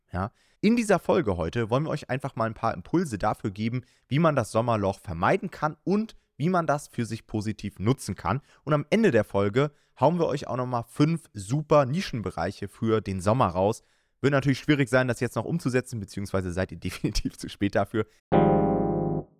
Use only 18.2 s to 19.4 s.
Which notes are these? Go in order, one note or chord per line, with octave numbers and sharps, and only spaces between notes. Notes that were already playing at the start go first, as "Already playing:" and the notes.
G#1 G#2 F3 G3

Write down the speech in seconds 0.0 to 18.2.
Ja. In dieser Folge heute wollen wir euch einfach mal ein paar Impulse dafür geben, wie man das Sommerloch vermeiden kann und wie man das für sich positiv nutzen kann. Und am Ende der Folge hauen wir euch auch nochmal fünf super Nischenbereiche für den Sommer raus. Wird natürlich schwierig sein, das jetzt noch umzusetzen, beziehungsweise seid ihr definitiv zu spät dafür.